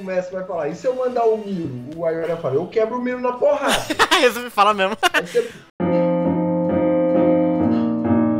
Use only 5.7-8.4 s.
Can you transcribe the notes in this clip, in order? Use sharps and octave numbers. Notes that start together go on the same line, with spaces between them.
F3 C4 D#4
F3 C4 D#4
F3 C4 D#4
F3 C4 D#4
A#2 A#3 D#4
A#2 A#3 D#4